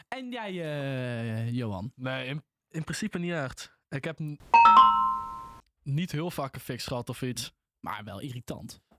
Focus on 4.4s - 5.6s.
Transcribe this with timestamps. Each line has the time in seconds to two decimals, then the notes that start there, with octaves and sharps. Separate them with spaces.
4.54 A#5
4.65 E6
4.77 C6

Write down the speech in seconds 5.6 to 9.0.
niet heel vaak een fix gehad of iets. Maar wel irritant.